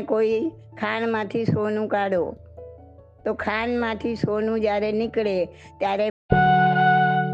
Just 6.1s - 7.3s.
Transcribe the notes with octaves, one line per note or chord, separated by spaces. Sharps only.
D3 F#3 F#5
F#5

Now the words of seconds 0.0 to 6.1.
કોઈ ખાંડમાંથી સોનું કાઢો, તો ખાંડમાંથી સોનું જ્યારે નીકળે, ત્યારે